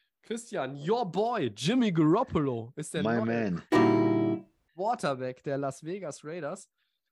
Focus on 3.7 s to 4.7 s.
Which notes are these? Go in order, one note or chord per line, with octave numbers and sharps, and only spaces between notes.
A#2 D3 G3 D#4 E4 F#4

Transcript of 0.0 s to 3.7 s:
Christian, your boy, Jimmy Garoppolo, ist der My neue man.